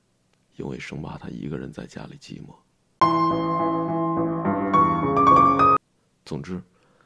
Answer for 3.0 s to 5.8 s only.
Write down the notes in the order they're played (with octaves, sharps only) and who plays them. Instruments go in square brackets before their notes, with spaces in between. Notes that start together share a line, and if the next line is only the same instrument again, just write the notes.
[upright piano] E3 C6
A1
E3
E3
A1
G2
E2 C#6
C#3
D6
F#1 C#6
D6
D#6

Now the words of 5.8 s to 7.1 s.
总之，